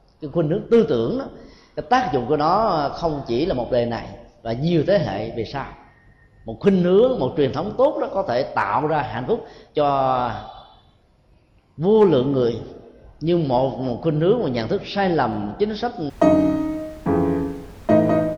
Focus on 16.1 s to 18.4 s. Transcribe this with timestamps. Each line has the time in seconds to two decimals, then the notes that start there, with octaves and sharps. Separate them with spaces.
16.21 F#2 D3 D#4 D#5
17.06 F2 C#3 E3
17.89 A2 E3 D#4 D#5
18.09 D#4 D#5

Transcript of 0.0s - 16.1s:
Cái khuynh hướng tư tưởng đó, cái tác dụng của nó không chỉ là một đời này và nhiều thế hệ về sau. Một khuynh hướng, một truyền thống tốt đó có thể tạo ra hạnh phúc cho vô lượng người. Nhưng một một khuynh hướng, một nhận thức sai lầm, chính sách